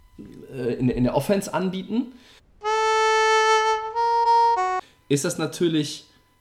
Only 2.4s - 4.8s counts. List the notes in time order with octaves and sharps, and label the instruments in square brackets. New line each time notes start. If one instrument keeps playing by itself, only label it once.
[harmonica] A4
A#4
A#4
F#4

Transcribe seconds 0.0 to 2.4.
äh, in, in der Offense anbieten,